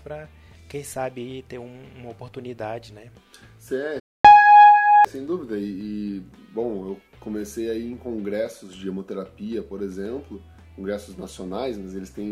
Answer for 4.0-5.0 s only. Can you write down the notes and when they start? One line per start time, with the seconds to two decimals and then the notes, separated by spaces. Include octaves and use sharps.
4.24 G#5